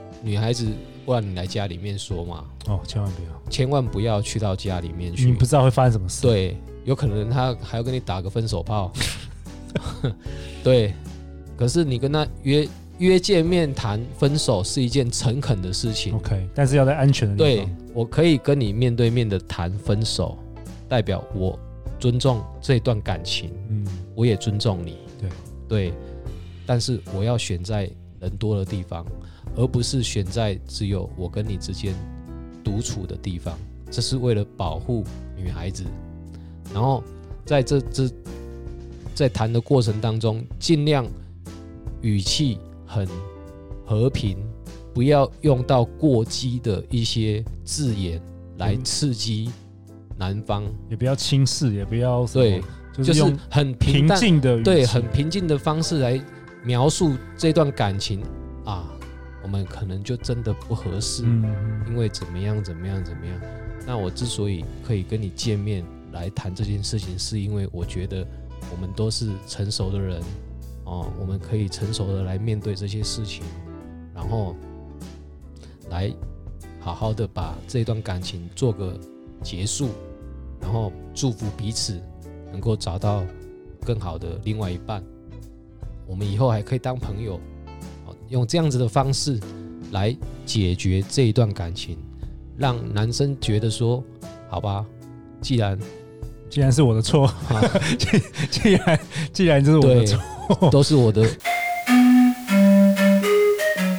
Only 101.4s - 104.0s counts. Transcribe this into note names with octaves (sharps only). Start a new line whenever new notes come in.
F5
B3
G3
G3
G#4
D#5
F#3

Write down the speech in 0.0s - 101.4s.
女孩子，不然你来家里面说嘛。哦，千万不要，千万不要去到家里面去，你不知道会发生什么事。对，有可能他还要跟你打个分手炮。对，可是你跟他约。约见面谈分手是一件诚恳的事情，OK，但是要在安全的地方。对，我可以跟你面对面的谈分手，代表我尊重这段感情，嗯，我也尊重你，对对，但是我要选在人多的地方，而不是选在只有我跟你之间独处的地方，这是为了保护女孩子。然后在这这在谈的过程当中，尽量语气。很和平，不要用到过激的一些字眼来刺激男方，也不要轻视，也不要对，就是很平静的，对，很平静的方式来描述这段感情啊，我们可能就真的不合适，因为怎么样怎么样怎么样。那我之所以可以跟你见面来谈这件事情，是因为我觉得我们都是成熟的人。哦，我们可以成熟的来面对这些事情，然后来好好的把这段感情做个结束，然后祝福彼此能够找到更好的另外一半。我们以后还可以当朋友，用这样子的方式来解决这一段感情，让男生觉得说，好吧，既然既然是我的错，既既然既然这是我的错。都是我的，